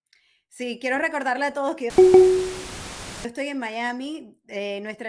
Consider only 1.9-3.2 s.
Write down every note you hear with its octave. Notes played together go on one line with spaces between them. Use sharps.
F#4
F#4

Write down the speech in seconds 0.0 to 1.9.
Sí, quiero recordarle a todos que yo